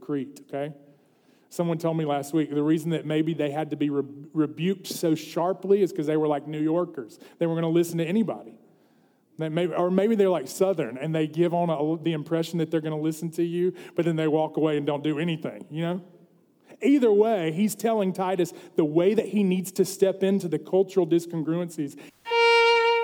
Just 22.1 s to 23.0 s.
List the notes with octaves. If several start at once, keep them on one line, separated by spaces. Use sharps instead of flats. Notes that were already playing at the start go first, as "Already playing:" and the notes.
A#4